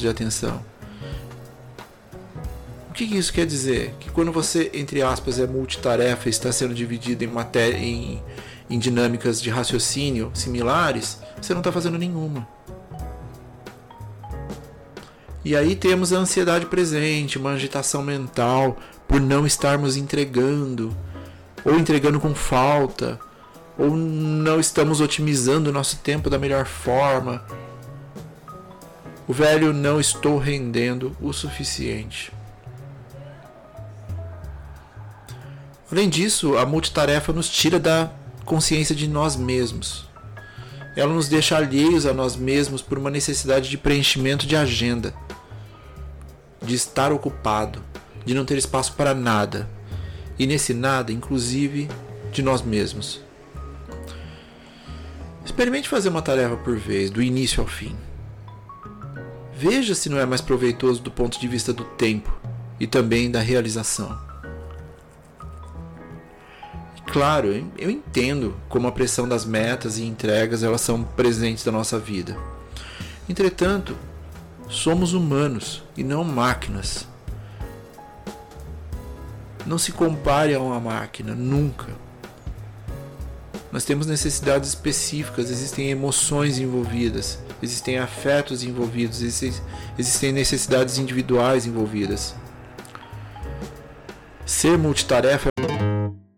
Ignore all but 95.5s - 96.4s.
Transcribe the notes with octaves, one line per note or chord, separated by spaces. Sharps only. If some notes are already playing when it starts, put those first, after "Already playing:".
C3
E3
D3
A2
G#2